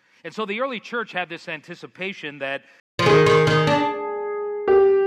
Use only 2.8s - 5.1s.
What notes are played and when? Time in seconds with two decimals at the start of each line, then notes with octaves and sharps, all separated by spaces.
2.99 F3
3.06 D#3 G#4
3.26 D#3
3.47 D#3
3.67 D4
4.68 G4